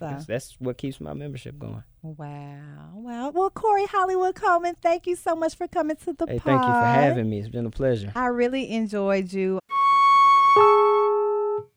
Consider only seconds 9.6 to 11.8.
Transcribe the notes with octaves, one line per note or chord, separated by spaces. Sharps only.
C#6
G#4 A5 E6